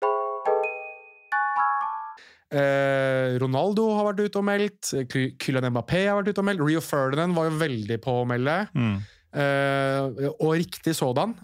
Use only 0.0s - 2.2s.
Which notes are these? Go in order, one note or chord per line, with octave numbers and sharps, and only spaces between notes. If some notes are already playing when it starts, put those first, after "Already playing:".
G#4 C5 E5 G5 B5 C#6
G#4 A4 B4 D#5 G5 A5
D#7
G#5 C#6 F#6 A6
G#5 B5 C#6 E6 F6 G#6
A5 D6